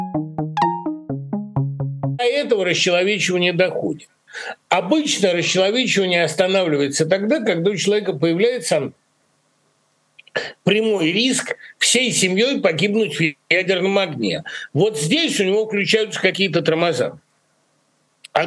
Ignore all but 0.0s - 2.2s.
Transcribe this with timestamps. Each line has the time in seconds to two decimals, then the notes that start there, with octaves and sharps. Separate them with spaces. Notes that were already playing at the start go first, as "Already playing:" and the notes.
Already playing: F#3 G#5
0.14 D#3
0.38 D#3
0.57 G#5
0.62 F3 A#5
0.86 D#4
1.09 C#3
1.33 G#3
1.56 C#3
1.80 C#3
2.03 C#3